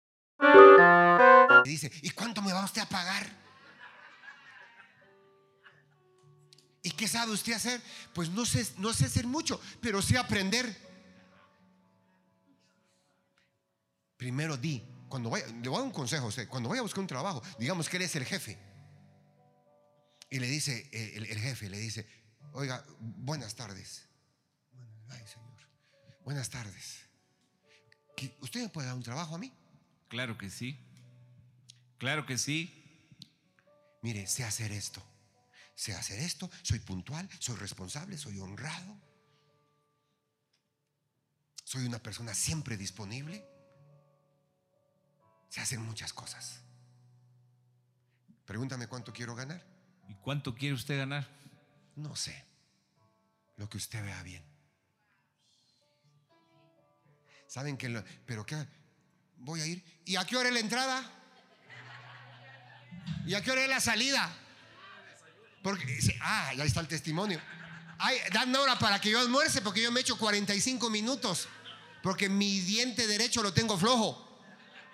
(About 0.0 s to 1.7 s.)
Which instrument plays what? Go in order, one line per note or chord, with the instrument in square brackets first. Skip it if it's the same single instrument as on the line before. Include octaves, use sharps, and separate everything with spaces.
[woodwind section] C#4 D4
[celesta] G4 B4 D#6
[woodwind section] F3 [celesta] A6
[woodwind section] B3 C5
B2 C#4 F6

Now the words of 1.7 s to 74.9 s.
dice, ¿y cuánto me va usted a pagar? ¿Y qué sabe usted hacer? Pues no sé, no sé hacer mucho, pero sé aprender. Primero di, cuando vaya, le voy a dar un consejo cuando vaya a buscar un trabajo, digamos que él es el jefe. Y le dice, el, el jefe le dice, oiga, buenas tardes. Ay, Señor. Buenas tardes. ¿Usted me puede dar un trabajo a mí? Claro que sí. Claro que sí. Mire, sé hacer esto. Sé hacer esto. Soy puntual, soy responsable, soy honrado. Soy una persona siempre disponible. Se hacen muchas cosas. Pregúntame cuánto quiero ganar. ¿Y cuánto quiere usted ganar? No sé. Lo que usted vea bien. ¿Saben que lo, pero qué voy a ir? ¿Y a qué hora es la entrada? ¿Y a qué hora es la salida? Porque ah, ya está el testimonio. Ay, dan hora para que yo almuerce porque yo me echo 45 minutos porque mi diente derecho lo tengo flojo.